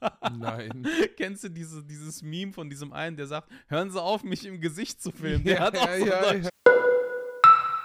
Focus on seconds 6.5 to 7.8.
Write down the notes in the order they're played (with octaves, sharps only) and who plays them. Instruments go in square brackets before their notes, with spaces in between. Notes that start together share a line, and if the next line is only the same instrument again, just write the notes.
[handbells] B4
E6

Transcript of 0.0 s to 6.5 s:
Nein. Kennst du diese, dieses Meme von diesem einen, der sagt, hören Sie auf, mich im Gesicht zu filmen. Ja, Der hat auch ja, so ja, einen ja.